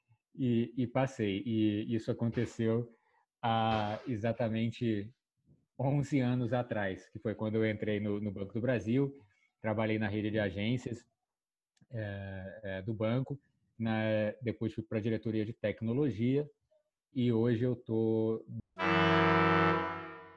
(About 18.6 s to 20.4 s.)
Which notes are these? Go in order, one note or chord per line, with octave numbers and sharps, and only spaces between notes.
F#2 E3 E4